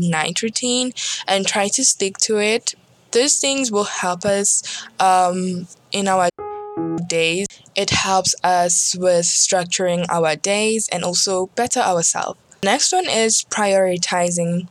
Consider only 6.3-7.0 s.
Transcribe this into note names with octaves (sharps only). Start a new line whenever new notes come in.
G#4
E3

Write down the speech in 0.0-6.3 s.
night routine and try to stick to it these things will help us um, in our